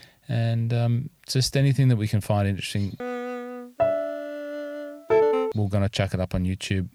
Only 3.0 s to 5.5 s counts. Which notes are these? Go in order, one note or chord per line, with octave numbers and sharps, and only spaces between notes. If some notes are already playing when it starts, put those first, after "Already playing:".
Already playing: B3
D4 E5
E4 A4
D4
C4